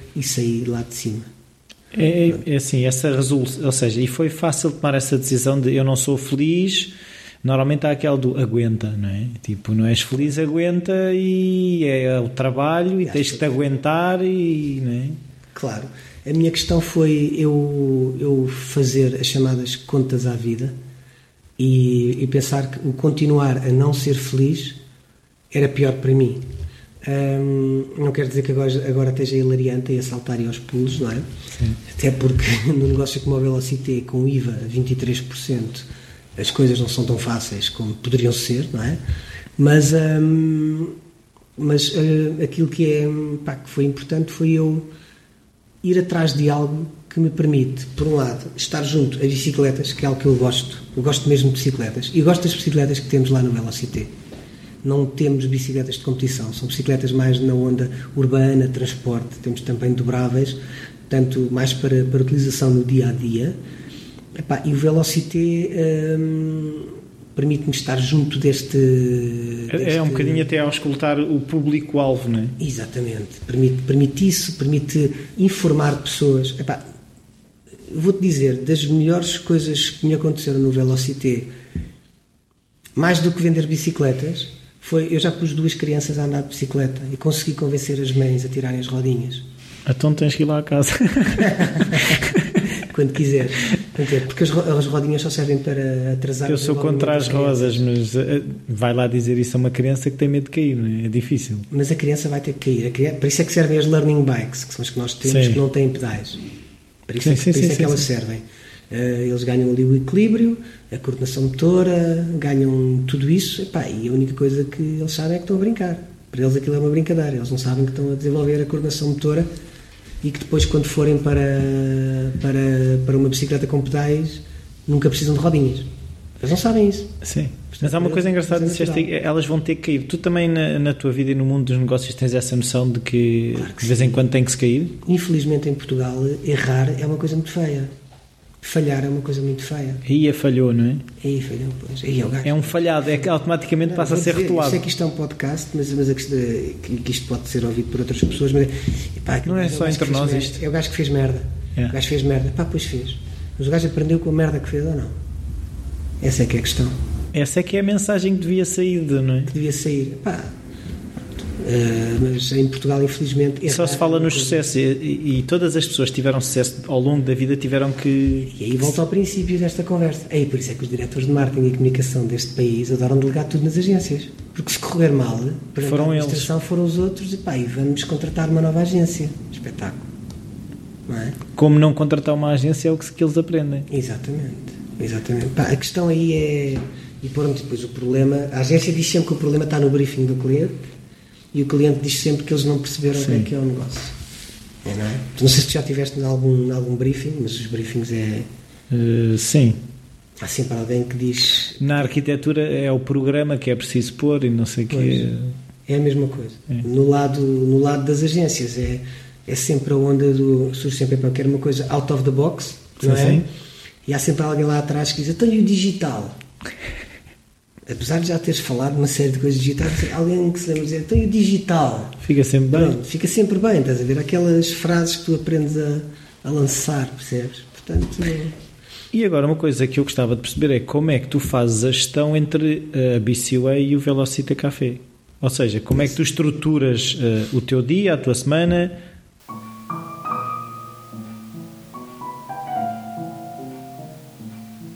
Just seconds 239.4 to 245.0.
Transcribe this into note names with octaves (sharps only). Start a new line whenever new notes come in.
A2 C#6
E3 D6
D#6
A#2 D6
A2
E3
B2 C#6
B5
G5
F#5
A2 F5
E3
C3
D#3
A2
E3